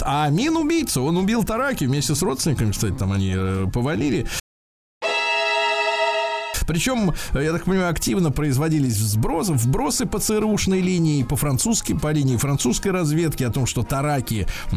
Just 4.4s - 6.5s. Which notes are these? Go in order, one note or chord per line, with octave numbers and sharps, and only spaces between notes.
G#4 E5 A#5